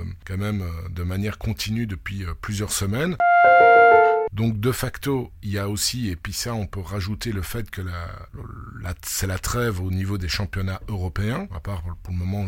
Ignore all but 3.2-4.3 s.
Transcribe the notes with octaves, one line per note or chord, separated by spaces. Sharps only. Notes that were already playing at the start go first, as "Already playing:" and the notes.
Already playing: F5
C5
A#4
A#4
A4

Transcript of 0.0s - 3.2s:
quand même de manière continue depuis plusieurs semaines.